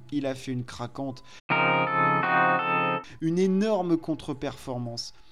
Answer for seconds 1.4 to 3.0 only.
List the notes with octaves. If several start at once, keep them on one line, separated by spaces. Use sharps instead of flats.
C#3 F3 C4 D#4 A#4
A4
C#3 F3 C4 D#4 F#4
A4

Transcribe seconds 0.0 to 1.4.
Il a fait une craquante,